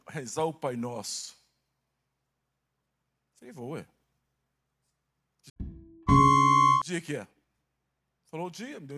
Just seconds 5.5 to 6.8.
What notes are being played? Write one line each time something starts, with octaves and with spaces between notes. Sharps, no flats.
E4
C#3 D4 C6 C#6